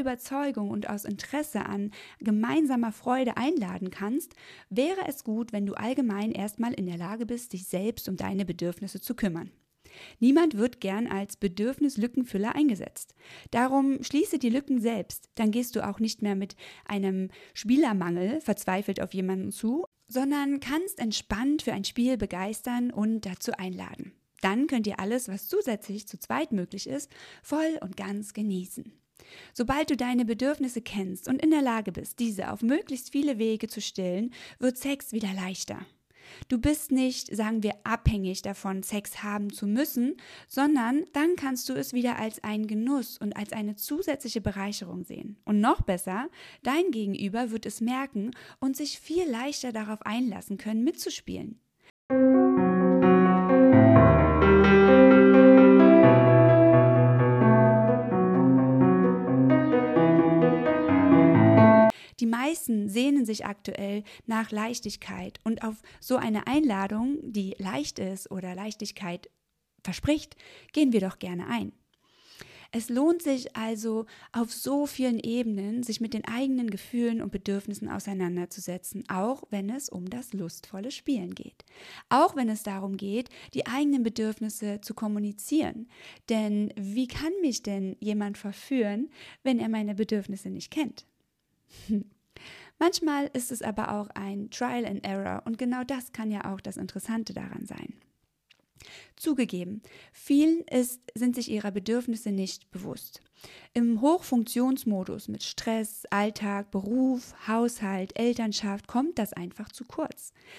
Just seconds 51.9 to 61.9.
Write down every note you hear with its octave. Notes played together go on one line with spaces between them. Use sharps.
C4
F#4
F#3
C4
F#3
F#4
C4
A2
D#2
D#3
G3
G3
C4
G3
C4
G3
E4
B2
E4
E4
B2
B2
B2
A3
B3
B3
F#3
C3
C3
F#3
B3
C3
D#4
B3
E3
E3
B3
D#4
F#2
E3
A2
A3